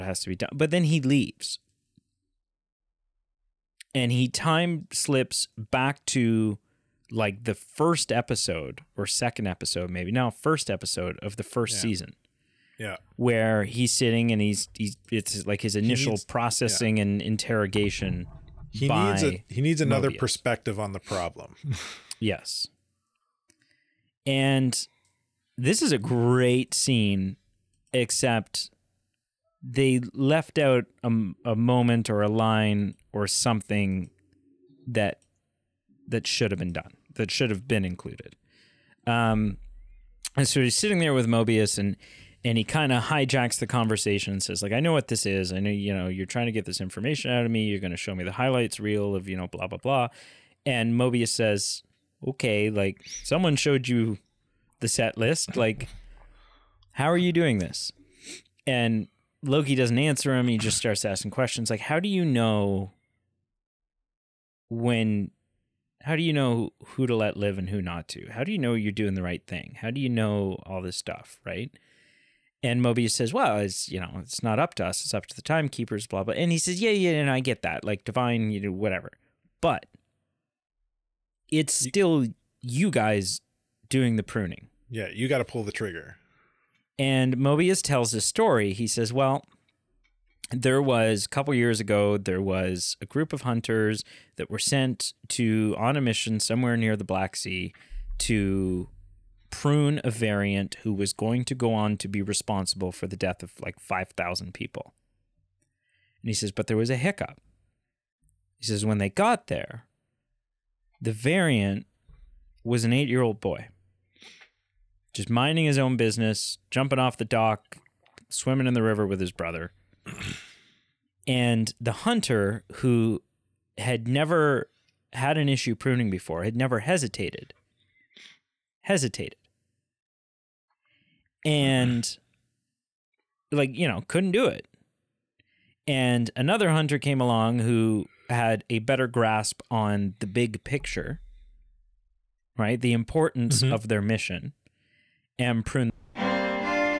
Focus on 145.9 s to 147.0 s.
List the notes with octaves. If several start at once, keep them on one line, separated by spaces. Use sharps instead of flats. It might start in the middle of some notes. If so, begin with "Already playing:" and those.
G3 A#3 C4
D4 F4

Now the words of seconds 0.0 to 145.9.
has to be done but then he leaves and he time slips back to like the first episode or second episode maybe no first episode of the first yeah. season yeah where he's sitting and he's he's it's like his initial needs, processing yeah. and interrogation he needs a, he needs another Mobius. perspective on the problem yes and this is a great scene, except they left out a, a moment or a line or something that that should have been done, that should have been included. Um, and so he's sitting there with Mobius and and he kind of hijacks the conversation and says like I know what this is. I know you know you're trying to get this information out of me. You're going to show me the highlights reel of, you know, blah blah blah. And Mobius says, "Okay, like someone showed you the set list. Like, how are you doing this? And Loki doesn't answer him. He just starts asking questions like, how do you know when, how do you know who to let live and who not to? How do you know you're doing the right thing? How do you know all this stuff, right? And Mobius says, well, it's, you know, it's not up to us. It's up to the timekeepers, blah, blah. And he says, yeah, yeah, and I get that. Like divine, you know, whatever. But it's still you guys doing the pruning. Yeah, you got to pull the trigger. And Mobius tells his story. He says, Well, there was a couple years ago, there was a group of hunters that were sent to on a mission somewhere near the Black Sea to prune a variant who was going to go on to be responsible for the death of like 5,000 people. And he says, But there was a hiccup. He says, When they got there, the variant was an eight year old boy just minding his own business, jumping off the dock, swimming in the river with his brother. and the hunter, who had never had an issue pruning before, had never hesitated, hesitated. And, like, you know, couldn't do it. And another hunter came along who had a better grasp on the big picture, right? The importance mm-hmm. of their mission and prune